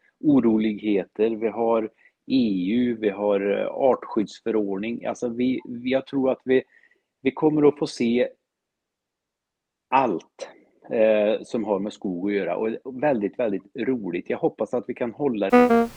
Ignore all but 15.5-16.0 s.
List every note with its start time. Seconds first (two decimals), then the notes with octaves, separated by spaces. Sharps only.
15.53 B3
15.70 A#3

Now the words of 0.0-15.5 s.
oroligheter, vi har EU, vi har eh, artskyddsförordning. Alltså vi, jag tror att vi, vi kommer att få se allt eh, som har med skog att göra och väldigt, väldigt roligt. Jag hoppas att vi kan hålla